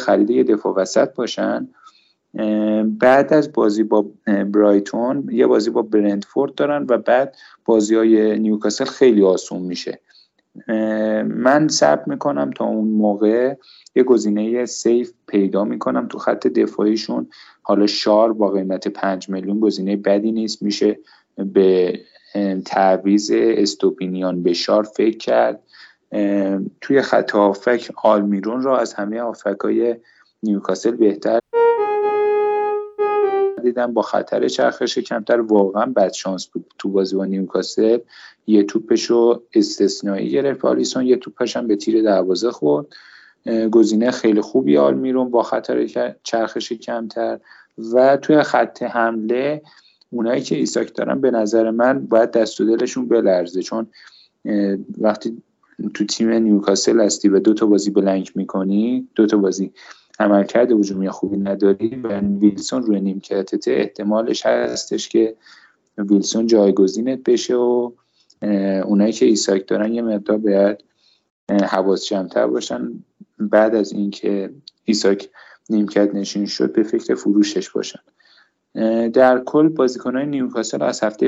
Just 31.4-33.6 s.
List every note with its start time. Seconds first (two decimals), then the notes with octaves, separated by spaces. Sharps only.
31.53 A#4
31.77 G#4
32.02 G#4
32.98 G#4
33.22 G4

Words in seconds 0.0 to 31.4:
خرید یه دفاع وسط باشن. بعد از بازی با برایتون یه بازی با برندفورد دارن و بعد بازی های نیوکاسل خیلی آسون میشه. من صبر می‌کنم تا اون موقع یه گزینه سیف پیدا می‌کنم تو خط دفاعیشون. حالا شار با قیمت 5 میلیون گزینه بدی نیست. میشه به تعویز استوپینیان به شار فکر کرد. توی خط آفک آلمیرون را از همه های نیوکاسل بهتر